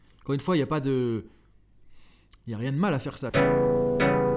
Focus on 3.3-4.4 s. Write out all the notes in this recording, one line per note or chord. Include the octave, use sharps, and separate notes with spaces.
C#3 E3 G3 B3
C#3 E3 G3 B3